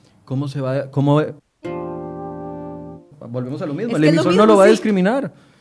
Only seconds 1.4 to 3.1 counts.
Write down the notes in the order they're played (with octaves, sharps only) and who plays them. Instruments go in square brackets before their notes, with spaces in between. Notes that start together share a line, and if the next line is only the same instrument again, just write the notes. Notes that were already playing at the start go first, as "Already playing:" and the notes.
[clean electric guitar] E2 A#2 [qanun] F3 [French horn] D4 [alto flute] G4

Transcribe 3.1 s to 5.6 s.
volvemos a lo mismo. el emisor no lo va a discriminar.